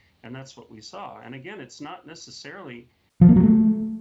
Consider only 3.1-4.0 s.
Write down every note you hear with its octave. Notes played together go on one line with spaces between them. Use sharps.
F3
A#3
F#3
A3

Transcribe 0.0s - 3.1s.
And that's what we saw. And again, it's not necessarily